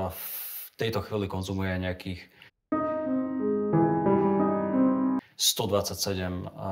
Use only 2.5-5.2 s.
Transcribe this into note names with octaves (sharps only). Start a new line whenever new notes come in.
D#4
C4
G#3
E3
G3
D#4
C4